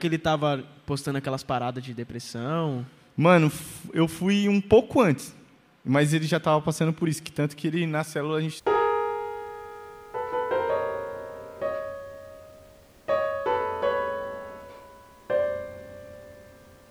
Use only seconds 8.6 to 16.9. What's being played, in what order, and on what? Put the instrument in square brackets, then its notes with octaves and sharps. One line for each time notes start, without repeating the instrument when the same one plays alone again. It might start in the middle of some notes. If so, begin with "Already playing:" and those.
[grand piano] G#4 A#4
A4 B4
A4 B4
A#4 C5
C#5 D#5
C#5 D#5
C#5 D#5
A4 B4
B4 C#5
C5 D5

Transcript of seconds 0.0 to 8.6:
que ele tava postando aquelas paradas de depressão. Mano, eu fui um pouco antes. Mas ele já tava passando por isso, que tanto que ele na célula a gente